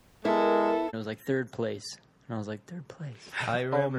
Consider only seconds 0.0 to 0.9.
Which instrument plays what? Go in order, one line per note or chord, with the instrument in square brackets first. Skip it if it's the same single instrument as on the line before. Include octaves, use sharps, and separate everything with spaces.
[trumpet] G#3 [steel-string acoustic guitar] B3 E4 [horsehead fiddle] A4 [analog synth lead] A#4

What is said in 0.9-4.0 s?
It was like third place, and I was like third place. I remember.